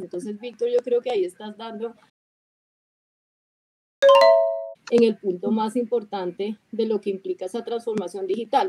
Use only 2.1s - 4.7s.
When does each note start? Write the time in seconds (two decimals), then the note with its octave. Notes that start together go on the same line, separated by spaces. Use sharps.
4.02 C#5
4.09 C6
4.15 A#5
4.21 E5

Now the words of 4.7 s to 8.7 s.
en el punto más importante de lo que implica esa transformación digital.